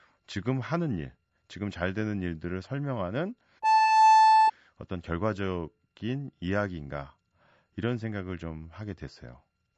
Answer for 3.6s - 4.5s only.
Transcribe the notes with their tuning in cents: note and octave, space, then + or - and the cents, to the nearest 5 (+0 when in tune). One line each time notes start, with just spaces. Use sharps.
A5 -5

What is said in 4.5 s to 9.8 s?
어떤 결과적인 이야기인가 이런 생각을 좀 하게 됐어요.